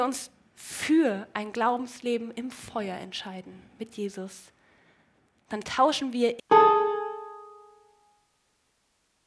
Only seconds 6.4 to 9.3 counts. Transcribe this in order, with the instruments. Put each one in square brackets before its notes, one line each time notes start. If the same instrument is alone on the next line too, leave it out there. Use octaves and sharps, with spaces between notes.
[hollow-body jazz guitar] G#4 A4